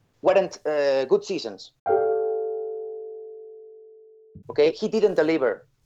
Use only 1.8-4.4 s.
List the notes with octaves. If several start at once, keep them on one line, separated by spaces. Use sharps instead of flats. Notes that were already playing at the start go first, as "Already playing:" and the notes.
G4 A4 D5 F5 G5